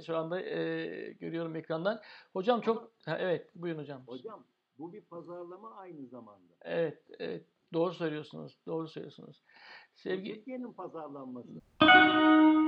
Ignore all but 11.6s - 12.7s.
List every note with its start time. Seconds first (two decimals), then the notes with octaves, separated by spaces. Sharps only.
11.82 D#4
11.88 F#5
11.95 F#4
12.02 D#4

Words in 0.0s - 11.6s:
Şu anda e, görüyorum ekrandan. Hocam çok ha, evet buyurun hocam. Hocam bu bir pazarlama aynı zamanda. Evet, evet doğru söylüyorsunuz. Doğru söylüyorsunuz. Sevgi Türkiye'nin pazarlanması.